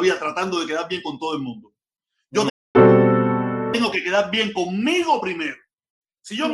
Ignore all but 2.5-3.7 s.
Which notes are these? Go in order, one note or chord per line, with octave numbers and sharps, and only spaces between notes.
B2 G3 C4 F#4 A4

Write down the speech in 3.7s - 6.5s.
tengo que quedar bien conmigo primero. Si yo no.